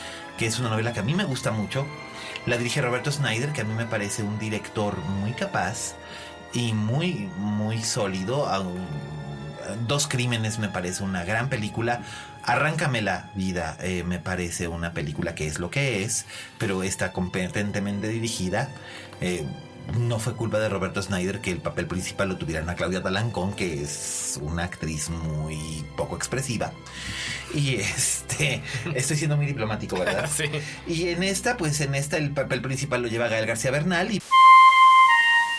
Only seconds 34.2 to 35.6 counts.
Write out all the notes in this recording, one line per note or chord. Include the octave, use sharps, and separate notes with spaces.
C6
C6
A#5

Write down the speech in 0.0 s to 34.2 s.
que es una novela que a mí me gusta mucho. La dirige Roberto Snyder, que a mí me parece un director muy capaz y muy, muy sólido. Dos Crímenes me parece una gran película. Arráncame la vida eh, me parece una película que es lo que es, pero está competentemente dirigida. Eh, no fue culpa de Roberto Snyder que el papel principal lo tuviera Ana Claudia Talancón, que es una actriz muy poco expresiva. Y este, estoy siendo muy diplomático, ¿verdad? Sí. Y en esta, pues en esta el papel principal lo lleva Gael García Bernal y